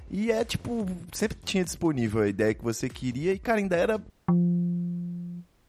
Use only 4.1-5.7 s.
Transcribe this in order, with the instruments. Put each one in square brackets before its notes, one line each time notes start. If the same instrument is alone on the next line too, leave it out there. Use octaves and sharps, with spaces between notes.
[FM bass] F3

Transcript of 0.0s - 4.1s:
E é tipo, sempre tinha disponível a ideia que você queria e, cara, ainda era